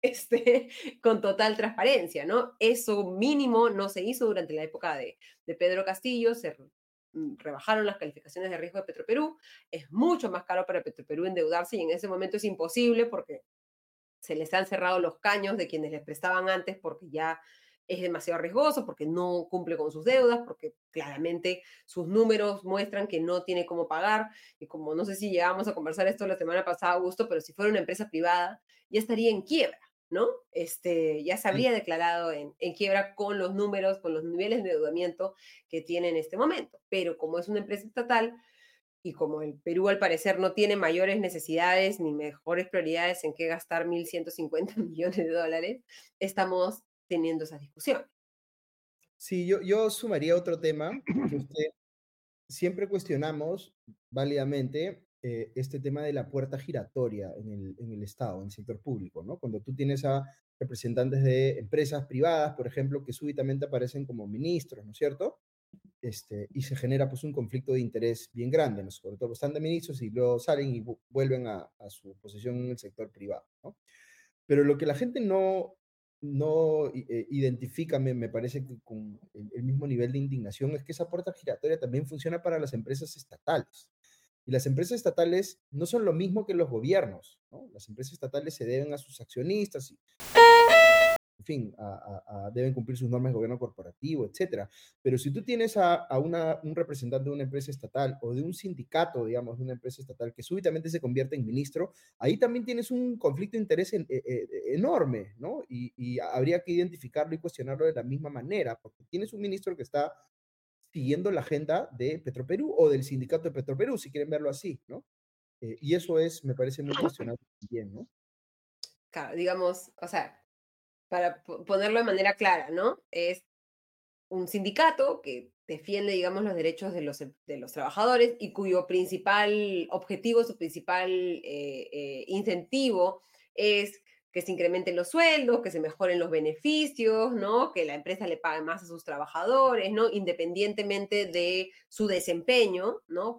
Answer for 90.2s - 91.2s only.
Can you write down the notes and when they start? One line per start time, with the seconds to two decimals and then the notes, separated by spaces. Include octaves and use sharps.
90.35 A#4
90.69 E5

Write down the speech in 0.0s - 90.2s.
Este, con total transparencia, ¿no? Eso mínimo no se hizo durante la época de, de Pedro Castillo, se Mm, rebajaron las calificaciones de riesgo de Petroperú. Es mucho más caro para Petroperú endeudarse y en ese momento es imposible porque se les han cerrado los caños de quienes les prestaban antes porque ya es demasiado riesgoso, porque no cumple con sus deudas, porque claramente sus números muestran que no tiene cómo pagar. Y como no sé si llegamos a conversar esto la semana pasada, Augusto, pero si fuera una empresa privada, ya estaría en quiebra. ¿no? Este, ya se habría declarado en, quiebra con los números, con los niveles de endeudamiento que tiene en este momento. Pero como es una empresa estatal y como el Perú al parecer no tiene mayores necesidades ni mejores prioridades en qué gastar 1.150 millones de dólares, estamos teniendo esa discusión. Sí, yo, yo sumaría otro tema siempre cuestionamos válidamente eh, este tema de la puerta giratoria en el, en el Estado, en el sector público, ¿no? Cuando tú tienes a representantes de empresas privadas, por ejemplo, que súbitamente aparecen como ministros, ¿no es cierto? Este, y se genera pues un conflicto de interés bien grande, ¿no? sobre todo están de ministros y luego salen y vuelven a, a, su posición en el sector privado, ¿no? Pero lo que la gente no, no eh, identifica, me, me, parece que con el, el mismo nivel de indignación, es que esa puerta giratoria también funciona para las empresas estatales. Y las empresas estatales no son lo mismo que los gobiernos, ¿no? Las empresas estatales se deben a sus accionistas y,